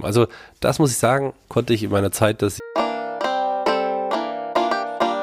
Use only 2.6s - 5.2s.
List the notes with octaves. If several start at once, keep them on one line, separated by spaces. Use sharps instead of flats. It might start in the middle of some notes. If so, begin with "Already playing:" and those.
Already playing: A#4
E3 A#3 D4
G3 C4
G3 C4 A4
E3 A#3 D4
E3 A#3 D4 F4
G4
G3 A#3 D4 F4